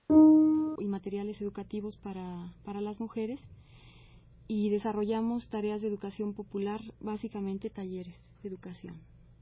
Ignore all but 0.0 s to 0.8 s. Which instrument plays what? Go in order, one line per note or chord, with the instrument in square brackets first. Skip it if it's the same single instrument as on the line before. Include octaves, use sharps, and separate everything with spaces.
[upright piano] D#4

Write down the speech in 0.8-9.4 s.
y materiales educativos para, para las mujeres y desarrollamos tareas de educación popular, básicamente talleres de educación.